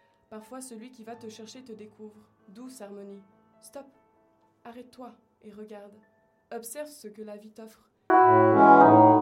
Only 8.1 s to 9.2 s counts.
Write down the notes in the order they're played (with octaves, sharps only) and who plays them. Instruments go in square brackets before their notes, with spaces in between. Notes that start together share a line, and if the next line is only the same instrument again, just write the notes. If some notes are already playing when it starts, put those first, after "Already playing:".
Already playing: [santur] E4 F#4
[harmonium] A2
E3 G#3 C#4
[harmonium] A2 [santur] D#4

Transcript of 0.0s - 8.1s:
Parfois celui qui va te chercher te découvre, douce harmonie. Stop Arrête-toi et regarde. Observe ce que la vie t'offre.